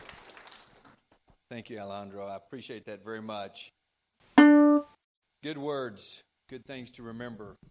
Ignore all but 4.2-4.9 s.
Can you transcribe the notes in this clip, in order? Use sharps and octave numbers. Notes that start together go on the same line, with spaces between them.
D4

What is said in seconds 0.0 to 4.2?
Thank you, Alejandro. I appreciate that very much.